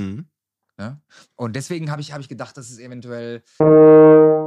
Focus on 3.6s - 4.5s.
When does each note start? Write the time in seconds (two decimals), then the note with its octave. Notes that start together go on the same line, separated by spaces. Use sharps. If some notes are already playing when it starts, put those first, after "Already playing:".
Already playing: D#3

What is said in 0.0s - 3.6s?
mhm. ne? Und deswegen habe ich, hab ich gedacht, dass es eventuell